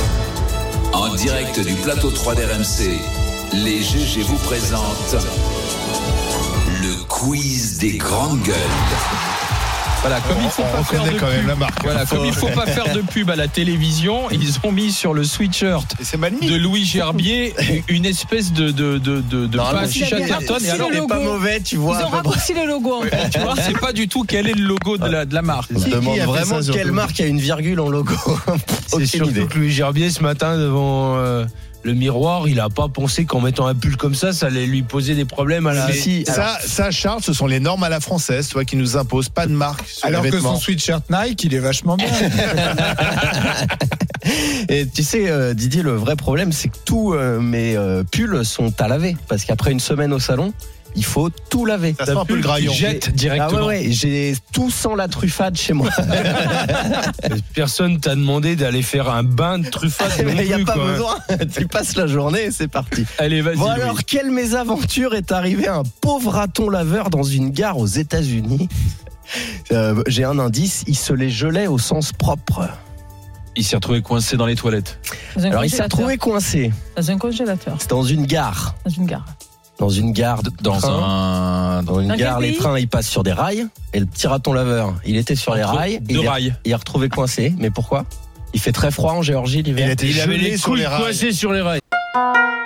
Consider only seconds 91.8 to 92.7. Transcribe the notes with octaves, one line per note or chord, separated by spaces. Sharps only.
F5
B3
A#4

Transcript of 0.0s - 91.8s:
En direct du plateau 3 d'RMC, les GG vous présentent le quiz des grandes gueules. Voilà, comme il faut pas faire de quand même pub. la marque. Voilà, comme il faut pas faire de pub à la télévision, ils ont mis sur le sweatshirt de Louis Gerbier une espèce de de de de, de Chatterton. Et alors, le logo. pas mauvais, tu vois. Ils ont raccourci le logo, en fait, tu vois. sait pas du tout quel est le logo de la de la marque. Se demande vraiment quelle marque a une virgule en logo. C'est surtout que Louis Gerbier, ce matin, devant euh, le miroir, il a pas pensé qu'en mettant un pull comme ça, ça allait lui poser des problèmes à la. Mais ça, ça, Charles, ce sont les normes à la française, toi, qui nous imposent pas de marque sur Alors les que son sweatshirt Nike, il est vachement bien. Et tu sais, euh, Didier, le vrai problème, c'est que tous euh, mes euh, pulls sont à laver. Parce qu'après une semaine au salon, il faut tout laver. Ça sent un peu le graillon. Tu jettes Ah directement. ouais, ouais, j'ai tout sans la truffade chez moi. Personne t'a demandé d'aller faire un bain de truffade. non Mais il n'y a pas quoi. besoin. tu passes la journée et c'est parti. Allez, vas-y. Bon alors, quelle mésaventure est arrivée à un pauvre raton laveur dans une gare aux États-Unis Euh, J'ai un indice, il se les gelait au sens propre. Il s'est retrouvé coincé dans les toilettes. Dans Alors il s'est retrouvé coincé. Dans un congélateur, C'est dans une gare. dans une gare. Dans une gare Dans train. un Dans une Dans gare, les trains ils passent sur des rails. Et le petit raton laveur, il était sur les rails. deux il est- rails. Il est retrouvé coincé. Mais pourquoi? Il fait très froid en Géorgie Il l'hiver. Il avait les sur couilles coincées sur les rails.